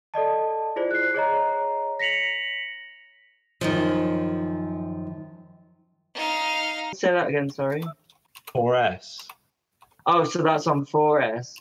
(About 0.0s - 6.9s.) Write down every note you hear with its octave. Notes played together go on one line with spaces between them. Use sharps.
A4 D5 D#5 A5
E4 F4 G#4 C5 D5
F#6 C7
G#4 C#5 D#5 A#5
A#6 B6 C#7 F7 F#7
F#2 D#3 F3
D#4 F5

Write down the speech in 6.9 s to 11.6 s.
Say that again, sorry. 4S. Oh, so that's on 4S.